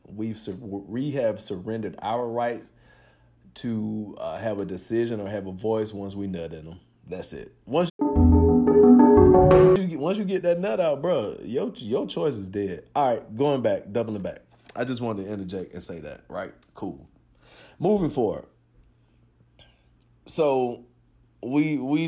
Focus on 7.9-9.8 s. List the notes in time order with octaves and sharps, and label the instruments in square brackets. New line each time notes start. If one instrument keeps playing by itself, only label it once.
[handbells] D4 G#4
[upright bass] E2 [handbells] B3
[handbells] D4 G#4
B3
D4 G#4
B3
D4 G#4
[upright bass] F#2 [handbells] F#4
[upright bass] C#3
[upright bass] E3 [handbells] C#5 F#5 A5
[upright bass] D3
[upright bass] E3 [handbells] F#4